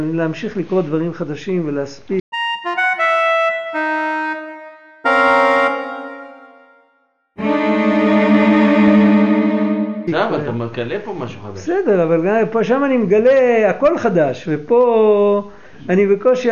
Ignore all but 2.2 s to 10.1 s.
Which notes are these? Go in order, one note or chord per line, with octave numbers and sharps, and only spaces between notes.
A#5
F4
F#5
E5
D#4
C4 C#4 A#4 F5 A#5
G#3 A3 D4 D#4